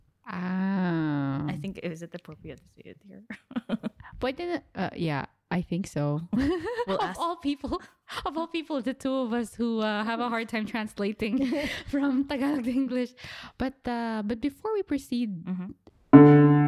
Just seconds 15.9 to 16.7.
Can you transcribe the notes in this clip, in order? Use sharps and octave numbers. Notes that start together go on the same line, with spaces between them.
D3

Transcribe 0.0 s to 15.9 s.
Ah. I think is it appropriate to say it here? Pwede na, uh, yeah, I think so. We'll of ask. all people, of all people, the two of us who uh, have a hard time translating from Tagalog to English. But uh, but before we proceed